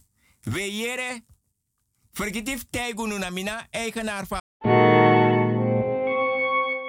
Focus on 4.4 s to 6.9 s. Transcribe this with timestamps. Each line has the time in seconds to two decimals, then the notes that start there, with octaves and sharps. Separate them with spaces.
4.65 A#2 D#3 G#3 F#4 A4
5.56 C4
6.07 C#6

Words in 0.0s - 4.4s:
We yere Vergetief tijgunu na mina eigenaar